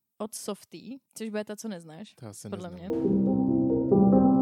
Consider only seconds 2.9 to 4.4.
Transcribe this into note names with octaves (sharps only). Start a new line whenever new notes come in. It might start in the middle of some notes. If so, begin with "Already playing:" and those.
Already playing: C4 E4 A#4
G3
C4
E4
A#4
G3
C4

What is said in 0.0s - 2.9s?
od Softy, což bude ta, co neznáš. To asi Podle neznám, mě.